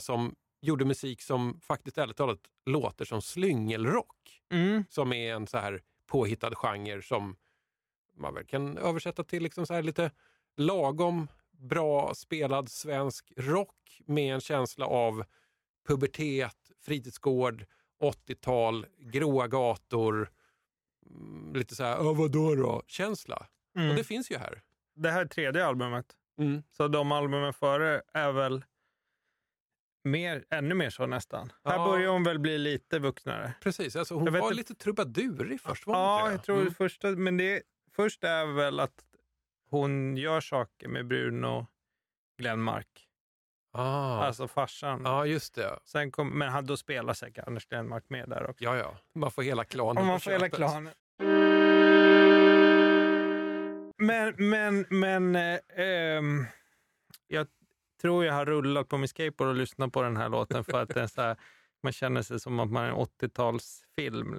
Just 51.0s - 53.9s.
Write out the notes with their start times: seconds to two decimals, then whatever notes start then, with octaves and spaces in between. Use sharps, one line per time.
51.23 G3 D#4